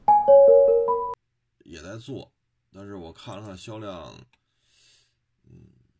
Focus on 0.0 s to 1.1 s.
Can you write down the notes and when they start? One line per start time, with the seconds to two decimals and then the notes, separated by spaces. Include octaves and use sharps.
0.08 G#5
0.28 C#5
0.48 A#4
0.68 A#4
0.88 B5